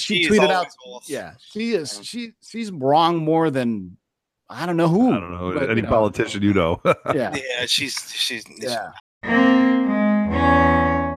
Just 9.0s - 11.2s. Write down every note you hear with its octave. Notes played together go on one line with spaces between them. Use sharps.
A#3 C4
G#3
E2 C#4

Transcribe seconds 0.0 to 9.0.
She, she tweeted out. Yeah, she is. She she's wrong more than I don't know who. I don't know but, any you know. politician you know. yeah, yeah, she's she's yeah.